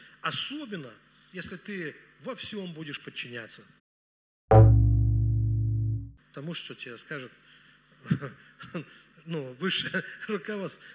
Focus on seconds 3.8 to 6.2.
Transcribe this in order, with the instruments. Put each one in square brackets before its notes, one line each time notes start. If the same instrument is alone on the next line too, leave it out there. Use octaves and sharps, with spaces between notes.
[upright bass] B1 C#3 [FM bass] A2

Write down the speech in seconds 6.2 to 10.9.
тому, что тебе скажет ну, высшее руководство.